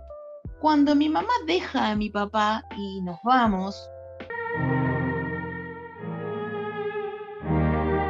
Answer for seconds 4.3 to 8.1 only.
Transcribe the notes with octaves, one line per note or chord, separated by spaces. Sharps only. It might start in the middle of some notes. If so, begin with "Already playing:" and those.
Already playing: A#4
F2 C3 D#3
A2 E3 G3 A#3 G#4
D#2 D#3 G3 A#3 G4